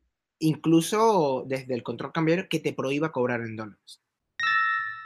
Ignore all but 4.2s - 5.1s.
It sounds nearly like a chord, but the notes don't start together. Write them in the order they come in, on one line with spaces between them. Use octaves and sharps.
A#6 E6 A6